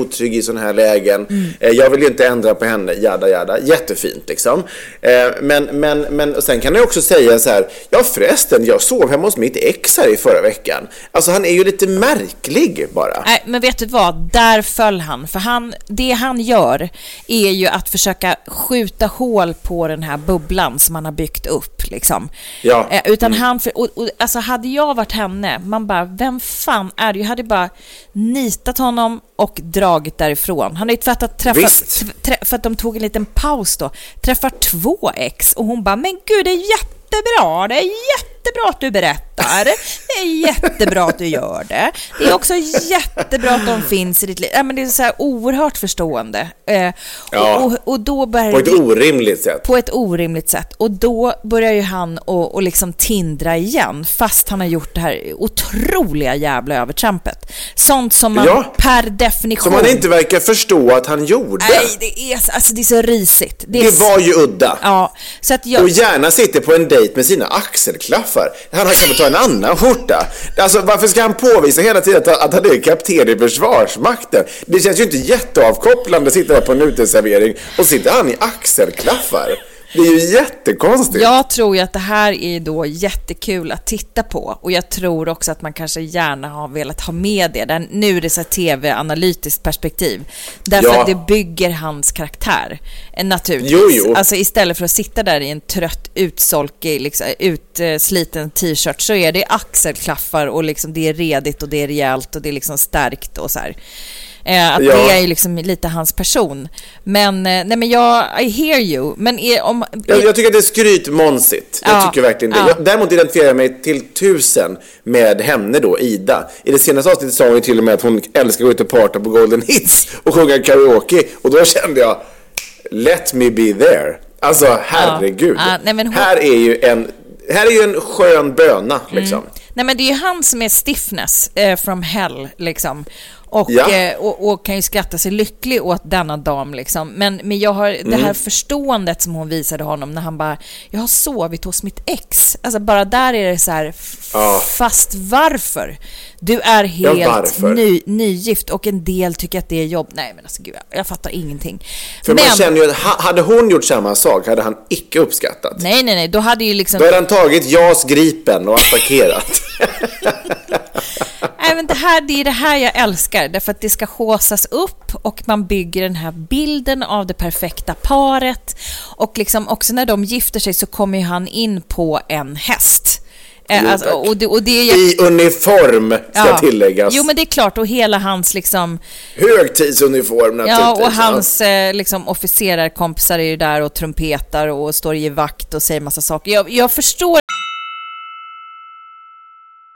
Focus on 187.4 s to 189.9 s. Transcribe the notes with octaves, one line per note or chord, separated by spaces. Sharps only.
E6 F6 C7 C#7 E7 F#7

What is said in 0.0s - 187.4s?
otrygg i sådana här lägen. Mm. Eh, jag vill ju inte ändra på henne, jada jada. Jättefint liksom. Eh, men, men, men och sen kan ju också säga så här, ja förresten, jag sov hemma hos mitt ex här i förra veckan. Alltså han är ju lite märklig bara. Nej, men vet du vad? Där föll han. För han, det han gör är ju att försöka skjuta hål på den här bubblan som han har byggt upp. Liksom. Ja. Eh, utan han, för, och, och, alltså hade jag varit henne, man bara, vem fan är du? Jag hade bara nitat honom och dragit därifrån. Han har ju tvättat, träffat, för att de tog en liten paus då, träffar två ex och hon bara, men gud det är jättebra, det är jättebra att du berättar, det är jättebra att du gör det. Det är också jättebra att de finns i ditt liv. Ja, men det är så här oerhört förstående. Eh, Ja. och, och, och då börjar På ett det- orimligt sätt. på ett orimligt sätt. Och då börjar ju han och, och liksom tindra igen, fast han har gjort det här otroliga jävla övertrampet. Sånt som man Ja. per definition... Som han inte verkar förstå att han gjorde. Nej, det är, så- alltså, det är så risigt. är Det var ju udda. Ja, så att jag... Och gärna sitter på en dejt med sina axelklaffar. Han kan väl ta en annan skjorta. Alltså varför ska han påvisa hela tiden att, att han är kapten i Försvarsmakten? Det känns ju inte jätteavkopplande att sitta där på en uteservering och sitter han i axelklaffar. Det är ju jättekonstigt. Jag tror ju att det här är då jättekul att titta på och jag tror också att man kanske gärna har velat ha med det. Den, nu är det så tv-analytiskt perspektiv. Därför Ja. att det bygger hans karaktär. eh, Naturligtvis. Jo, jo. Alltså istället för att sitta där i en trött, utsolkig, liksom, utsliten t-shirt så är det axelklaffar och liksom det är redigt och det är rejält och det är liksom stärkt och så här. Eh, att Ja. det är ju liksom lite hans person. Men, eh, nej men jag, I hear you. Men är, om... Jag, jag tycker att det är skrytmånsigt. Jag Ja, tycker verkligen det. ja. Jag, däremot identifierar jag mig till tusen med henne då, Ida. I det senaste avsnittet sa hon ju till och med att hon älskar att gå ut och parta på Golden Hits och sjunga karaoke. Och då kände jag, let me be there. Alltså herregud. Ja, nej, men hon- Här är ju en, här är ju en skön böna liksom. Nej men det är ju han som är stiffness eh, from hell liksom. Och, Ja. eh, och, och kan ju skratta sig lycklig åt denna dam liksom. Men, men jag har det Mm. här förståendet som hon visade honom när han bara, jag har sovit hos mitt ex. Alltså bara där är det så här, Ja. fast varför? Du är helt varför? ny, nygift och en del tycker att det är jobb. Nej men alltså gud, jag, jag fattar ingenting. För men, man känner ju att ha- hade hon gjort samma sak hade han icke uppskattat. nej nej nej, då hade ju liksom Då hade han tagit JAS Gripen och attackerat. Men det, här, det är det här jag älskar, därför att det ska håsas upp och man bygger den här bilden av det perfekta paret. Och liksom också när de gifter sig så kommer han in på en häst. Eh, alltså, och, det, och det är I uniform ska tilläggas. Jo, men det är klart. Och hela hans liksom... Högtidsuniform naturligtvis. Ja, och hans eh, liksom, officerarkompisar är ju där och trumpetar och står i vakt och säger massa saker. Jag, jag förstår